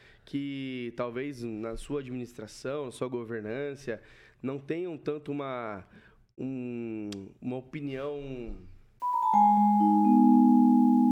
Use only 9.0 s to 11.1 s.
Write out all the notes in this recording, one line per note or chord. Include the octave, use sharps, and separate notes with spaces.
B5
A#5
A5
G#3 G#5
G#3
D#4
B3